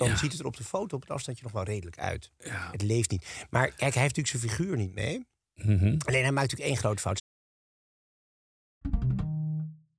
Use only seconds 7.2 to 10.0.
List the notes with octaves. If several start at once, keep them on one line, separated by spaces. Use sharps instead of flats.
C#4
A#3
C3
G3
D#3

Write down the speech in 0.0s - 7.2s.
dan Ja. ziet het er op de foto op het afstandje nog wel redelijk uit. ja. Het leeft niet. Maar kijk, hij heeft natuurlijk zijn figuur niet mee. Mhm. Alleen hij maakt natuurlijk één grote fout.